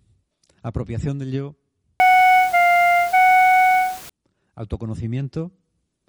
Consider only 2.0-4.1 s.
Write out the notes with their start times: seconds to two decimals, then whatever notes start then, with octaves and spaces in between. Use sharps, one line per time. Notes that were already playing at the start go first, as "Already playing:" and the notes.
Already playing: F#5
2.54 F5
3.13 F#5